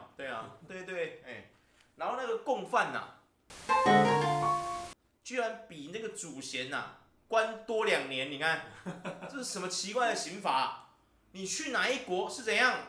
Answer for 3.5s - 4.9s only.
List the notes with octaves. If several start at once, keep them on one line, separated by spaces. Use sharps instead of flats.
C5 A5
D3 G#3 F#4 C5 D#5 E5
D3 A#4 C#5 A#5
F4
C#6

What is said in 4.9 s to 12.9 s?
居然比那个主嫌呐、啊、关多两年，你看这是什么奇怪的刑罚？你去哪一国是怎样？